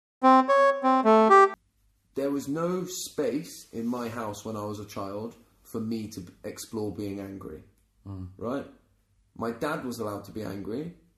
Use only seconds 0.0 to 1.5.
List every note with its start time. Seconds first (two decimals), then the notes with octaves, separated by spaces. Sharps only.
0.23 C4
0.49 C#5
0.83 C4
1.04 A3
1.30 G4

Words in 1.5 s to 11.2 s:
There was no space in my house when I was a child for me to explore being angry. Right? My dad was allowed to be angry,